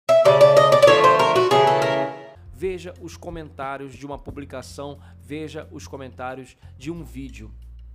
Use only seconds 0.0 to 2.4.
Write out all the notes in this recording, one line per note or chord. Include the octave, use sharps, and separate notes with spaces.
E5
C#3 F#3 A3 D5
D5
D#5
D5
D5
D3 F3 A3 C#5
C5
A#4
F#4
C#3 E3 A3 G#4
A4
A#4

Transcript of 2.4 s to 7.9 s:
Veja os comentários de uma publicação, veja os comentários de um vídeo.